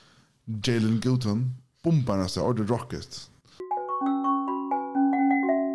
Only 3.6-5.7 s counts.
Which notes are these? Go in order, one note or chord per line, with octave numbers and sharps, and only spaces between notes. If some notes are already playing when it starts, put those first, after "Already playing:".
Already playing: F#4
G#5
B4
C#6
C#4
E6
C#4 C#6
F#4 B5
B4 G#5
C#4
F#5
C#4
F#5
F#4
E5